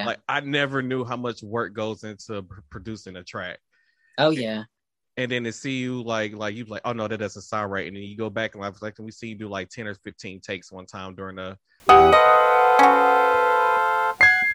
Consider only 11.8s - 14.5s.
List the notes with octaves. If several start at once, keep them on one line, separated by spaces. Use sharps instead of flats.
E2 E3 G4 F#5 D#6
A4 B4 C5 D#5 F5
C#4 F#4
F#5 G#6 C7